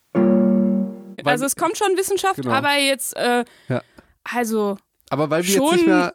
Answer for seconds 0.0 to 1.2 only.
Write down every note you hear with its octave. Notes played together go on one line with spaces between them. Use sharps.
G3 A#3 F4 C#5